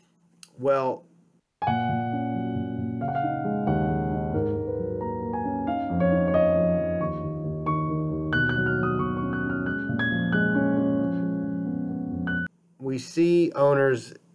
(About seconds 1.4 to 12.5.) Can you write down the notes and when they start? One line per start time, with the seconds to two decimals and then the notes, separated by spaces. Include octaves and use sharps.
1.62 G#5
1.67 A#2 F#5
1.89 A#2
2.13 C#4
2.34 F#3
2.56 A#2
2.78 A#2
3.01 C#3 F5
3.08 F#5
3.15 F5
3.23 D#4
3.45 G#3
3.67 D#2 F#5
3.89 G#3
4.12 D#4
4.34 G#2 A#4
4.56 G#2
4.67 B4
4.78 F#3
5.00 A#3 A#5
5.22 A#3
5.33 G#5
5.45 C#4
5.67 D#4 F5
5.90 F2
6.00 C#5
6.12 D#4
6.28 C#5
6.33 F3 D#5
6.56 F3
6.78 F3
7.00 D#2 C#6
7.23 D#2
7.44 D#2
7.66 D#3 C#6
7.89 D#3
8.11 D#2
8.33 B2 F#6
8.49 F#6
8.56 F#3
8.66 F6
8.78 F#3 D#6
8.99 B2 C#6
9.17 C#6
9.22 C#4
9.33 F#6
9.44 C#4
9.49 F6
9.66 G#3 F#6
9.89 A#2
9.99 G#6
10.11 F3
10.32 G#3 F#6
10.55 C#4
10.77 C#4
11.00 F3
11.22 G#3
11.44 F3
11.65 B3
11.89 B3
12.11 F2
12.27 F#6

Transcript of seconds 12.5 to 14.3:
we see owners